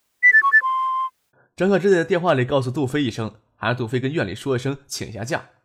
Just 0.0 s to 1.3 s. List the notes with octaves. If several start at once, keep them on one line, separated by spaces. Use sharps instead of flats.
B6
A6
C#6
A6
C6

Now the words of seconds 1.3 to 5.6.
张可只在电话里告诉杜飞一声，还让杜飞跟院里说一声请下假，